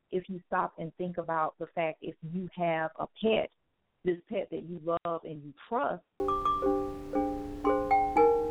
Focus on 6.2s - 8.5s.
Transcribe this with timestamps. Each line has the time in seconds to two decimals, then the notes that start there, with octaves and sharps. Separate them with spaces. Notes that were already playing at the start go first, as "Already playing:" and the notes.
Already playing: D4 G4 C5
6.28 D6
6.45 D6
6.62 D4 G4 C5
7.13 D4 G#4 C5
7.64 D4 G#4 C5 C6
7.91 G5
8.16 D#4 A#4 G#5